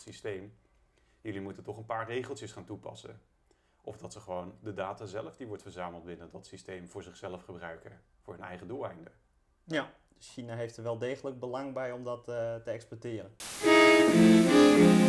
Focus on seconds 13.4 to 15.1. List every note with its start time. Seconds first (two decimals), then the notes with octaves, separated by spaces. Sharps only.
13.62 D#4 E4 G#4
14.12 F3 A3 E4
14.47 C4 D4 G#4
14.77 F3 G#3 C4